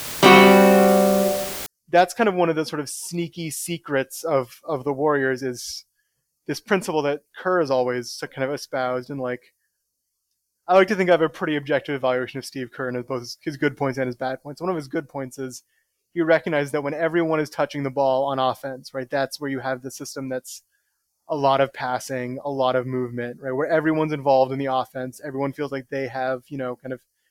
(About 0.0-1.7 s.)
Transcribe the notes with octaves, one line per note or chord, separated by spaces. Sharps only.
G3 C4 F#4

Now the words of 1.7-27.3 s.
that's kind of one of the sort of sneaky secrets of of the Warriors is this principle that Kerr has always kind of espoused and like I like to think I have a pretty objective evaluation of Steve Kerr and both his good points and his bad points. One of his good points is he recognized that when everyone is touching the ball on offense, right, that's where you have the system that's a lot of passing, a lot of movement, right, where everyone's involved in the offense. Everyone feels like they have, you know, kind of